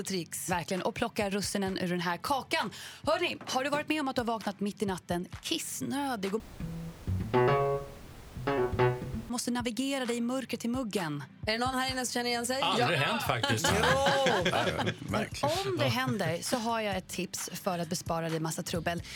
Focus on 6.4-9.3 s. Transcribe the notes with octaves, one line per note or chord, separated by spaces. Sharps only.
E3
F#2
A2
B2
C#3
B2
C#3
B2
A2
B2
C#3
A3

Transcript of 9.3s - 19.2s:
måste navigera dig i mörker till muggen? Är det någon här inne som känner igen sig? Aldrig hänt faktiskt. Om det händer så har jag ett tips för att bespara dig massa trubbel.